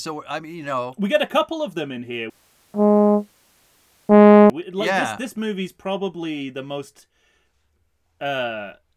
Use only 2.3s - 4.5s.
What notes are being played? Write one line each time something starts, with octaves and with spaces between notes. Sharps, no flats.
G#3
G#3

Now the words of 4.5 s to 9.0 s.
We, like Yeah. this, this movie's probably the most uh